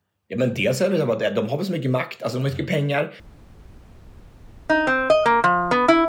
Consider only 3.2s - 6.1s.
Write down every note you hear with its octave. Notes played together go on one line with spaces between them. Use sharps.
D#4
C4
D#5
A#3
F3
B3
E4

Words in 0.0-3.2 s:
Ja, men dels är det så att de har väl så mycket makt, alltså de har så mycket pengar.